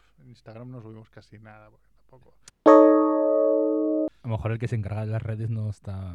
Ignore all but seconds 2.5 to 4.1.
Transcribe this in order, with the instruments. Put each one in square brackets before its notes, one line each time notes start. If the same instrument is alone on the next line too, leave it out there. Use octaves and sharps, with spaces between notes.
[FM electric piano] D#4 A4 C#5 D#5